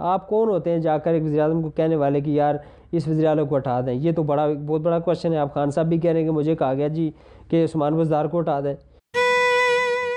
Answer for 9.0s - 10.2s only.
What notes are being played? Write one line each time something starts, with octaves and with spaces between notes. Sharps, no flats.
B4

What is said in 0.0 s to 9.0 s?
آپ کون ہوتے ہیں جا کر ایک وزیر اعظم کو کہنے والے کہ یار اس وزیر اعظم کو ہٹا دیں؟ یہ تو بڑا، بہت بڑا کوشچن ہے۔ آپ خان صاحب بھی کہہ رہے ہیں کہ مجھے کہا گیا جی کہ عثمان بزدار کو ہٹا دیں۔